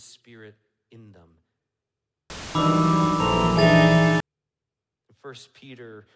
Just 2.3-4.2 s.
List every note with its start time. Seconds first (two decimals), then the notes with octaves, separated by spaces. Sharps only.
2.55 D#3 E3 F#3 G3 D4 B5 D6 E6
3.20 A#1 F#2 E3 A4 C5 A#5 F7
3.57 E3 D4 D#4 G#4 E5 G#5 A6 F7